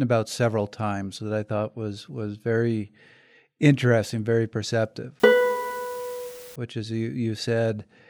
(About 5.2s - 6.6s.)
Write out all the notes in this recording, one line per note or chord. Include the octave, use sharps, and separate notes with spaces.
B4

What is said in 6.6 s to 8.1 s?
Which is you you said